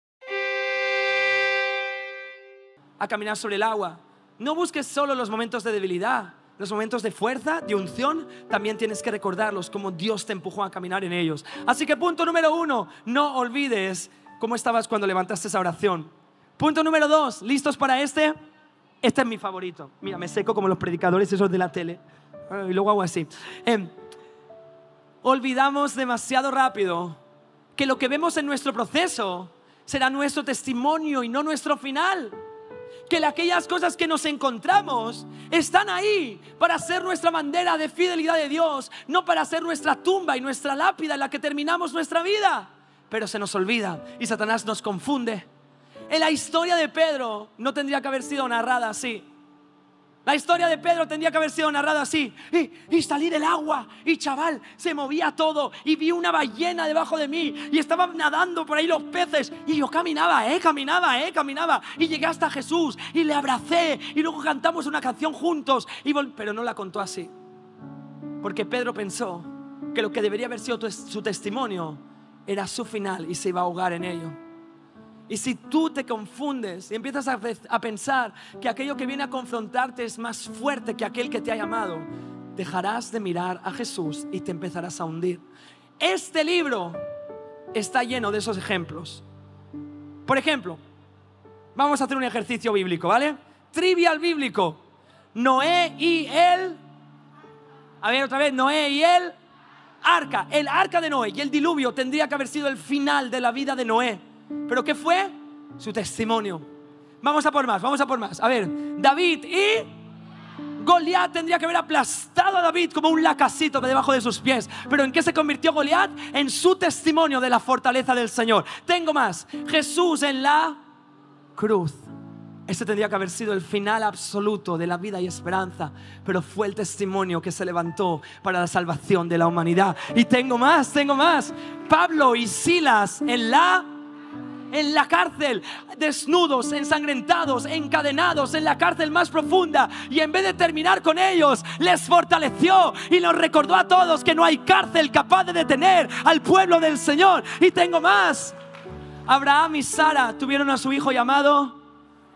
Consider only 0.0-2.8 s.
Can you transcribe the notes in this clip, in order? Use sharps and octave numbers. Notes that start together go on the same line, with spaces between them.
G4 C5